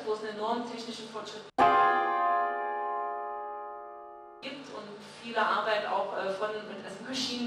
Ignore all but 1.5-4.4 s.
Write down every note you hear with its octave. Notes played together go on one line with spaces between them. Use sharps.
F4 G#4 D5 G5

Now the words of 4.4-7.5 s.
gibt und viele Arbeit auch äh, von also Maschinen